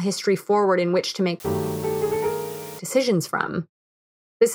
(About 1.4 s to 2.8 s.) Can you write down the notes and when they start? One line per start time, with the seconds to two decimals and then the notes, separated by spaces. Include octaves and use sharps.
1.44 G2 D#3 F#3 A3 G4
1.83 G4 A4
2.02 G#4
2.12 A4
2.22 G#4 A#4